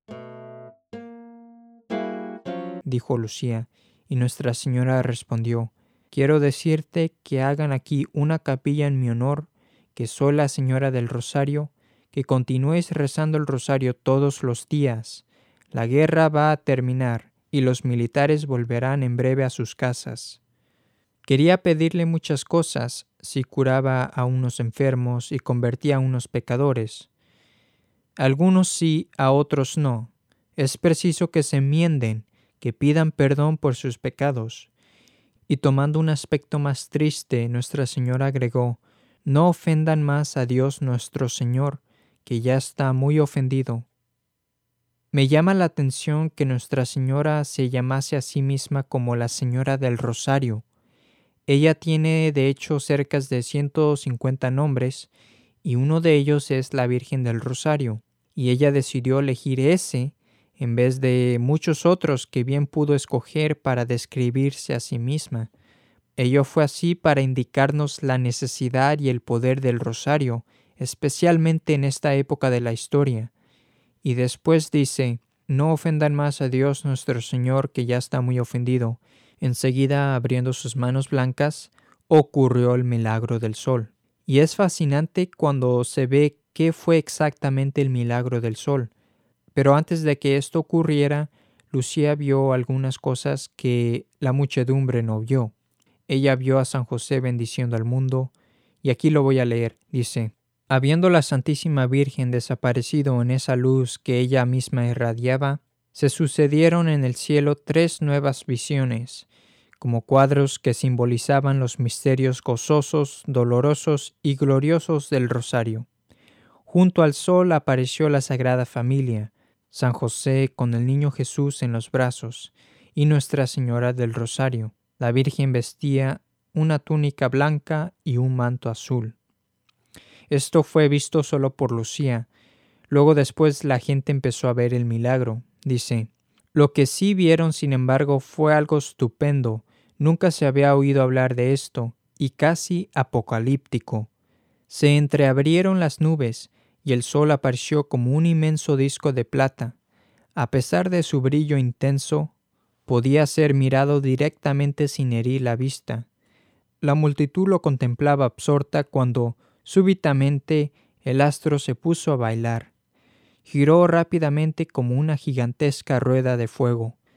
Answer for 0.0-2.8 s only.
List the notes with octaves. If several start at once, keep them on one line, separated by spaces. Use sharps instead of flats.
B2 A3
A#3
G3 A#3 E4 F#4 G#4 F5
F3 F#3 C#4 F5